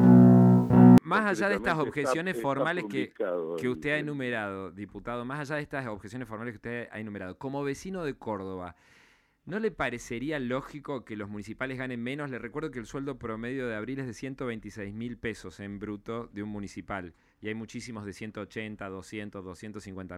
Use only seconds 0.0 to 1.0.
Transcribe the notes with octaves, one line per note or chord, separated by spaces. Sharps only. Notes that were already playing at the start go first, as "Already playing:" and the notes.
Already playing: B2 F#3 B3
B2 F#3 B3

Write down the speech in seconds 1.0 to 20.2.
Más allá de estas objeciones formales que, que usted ha enumerado, diputado, más allá de estas objeciones formales que usted ha enumerado, como vecino de Córdoba, ¿no le parecería lógico que los municipales ganen menos? Le recuerdo que el sueldo promedio de abril es de 126 mil pesos en bruto de un municipal y hay muchísimos de 180, 200, 250